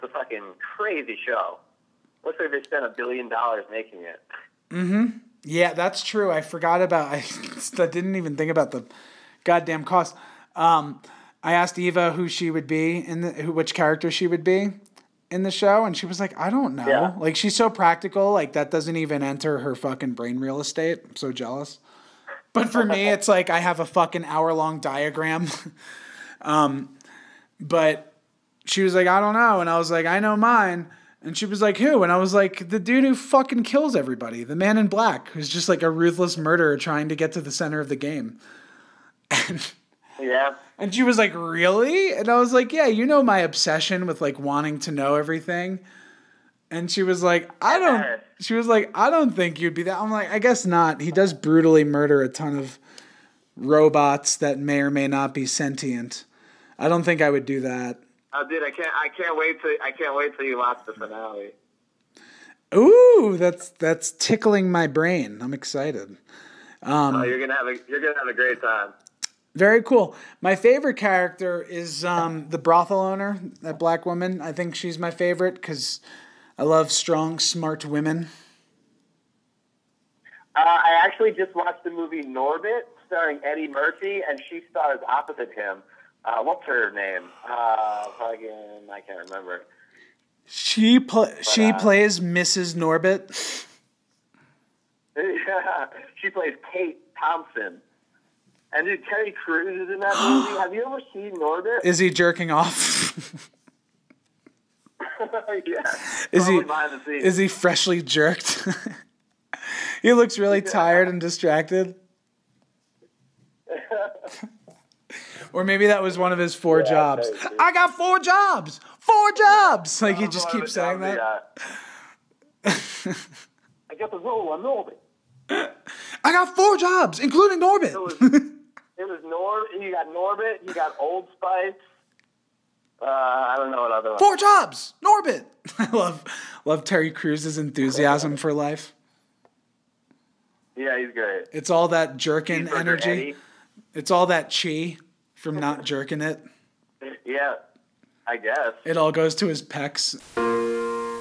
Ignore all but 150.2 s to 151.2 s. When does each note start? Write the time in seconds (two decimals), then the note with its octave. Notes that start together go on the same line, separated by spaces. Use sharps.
150.37 A#3 F4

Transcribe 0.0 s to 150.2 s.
a fucking crazy show. Looks like they spent a billion dollars making it. Mm-hmm. Yeah, that's true. I forgot about. I, I didn't even think about the goddamn cost. Um, I asked Eva who she would be who, which character she would be in the show, and she was like, "I don't know." Yeah. Like she's so practical. Like that doesn't even enter her fucking brain real estate. I'm so jealous. But for me, it's like I have a fucking hour long diagram. um, but she was like, "I don't know," and I was like, "I know mine." And she was like, "Who?" And I was like, "The dude who fucking kills everybody, the man in black, who's just like a ruthless murderer trying to get to the center of the game." And Yeah, and she was like, "Really?" And I was like, "Yeah, you know my obsession with like wanting to know everything." And she was like, "I don't." She was like, "I don't think you'd be that." I'm like, "I guess not." He does brutally murder a ton of robots that may or may not be sentient. I don't think I would do that. oh, dude, I can't I can't wait to I can't wait till you watch the finale. Ooh, that's that's tickling my brain. I'm excited. Um, oh, you're gonna have a you're gonna have a great time. Very cool. My favorite character is um, the brothel owner, that black woman. I think she's my favorite because I love strong, smart women. Uh, I actually just watched the movie Norbit, starring Eddie Murphy, and she stars opposite him. Uh, what's her name? Uh, fucking, I can't remember. She pl- she uh, plays Mrs. Norbit. Yeah, she plays Kate Thompson. And dude, Terry Crews is in that movie. Have you ever seen Norbit? Is he jerking off? yeah. Is he is he freshly jerked? he looks really tired and distracted. or maybe that was one of his four jobs. maybe. I got four jobs. Four jobs. Like he just keeps saying that. I got the role on Norbit. I got four jobs, including Norbit. It was Nor. You got Norbit. You got Old Spice. Uh, I don't know what other one. four jobs, Norbit. I love love Terry Crews's enthusiasm for life. Yeah, he's great. It's all that jerking energy. Eddie. It's all that chi from not jerking it. Yeah, I guess. It all goes to his pecs